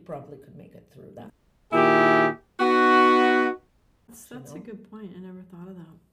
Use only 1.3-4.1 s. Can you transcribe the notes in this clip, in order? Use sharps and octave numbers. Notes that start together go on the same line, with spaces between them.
A#2 D#3 E4 G4 G#4
B3 D#4 F#4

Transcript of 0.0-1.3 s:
probably could make it through that.